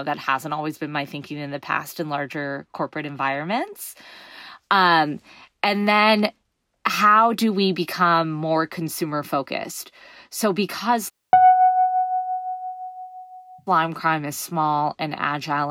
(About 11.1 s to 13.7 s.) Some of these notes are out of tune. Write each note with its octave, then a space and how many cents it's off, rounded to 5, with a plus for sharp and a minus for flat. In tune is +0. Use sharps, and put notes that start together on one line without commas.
F#5 +0